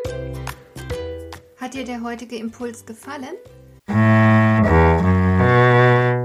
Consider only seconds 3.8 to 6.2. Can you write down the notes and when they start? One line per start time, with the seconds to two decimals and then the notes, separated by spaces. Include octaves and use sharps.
3.91 A2
4.65 E2
5.03 F#2
5.39 B2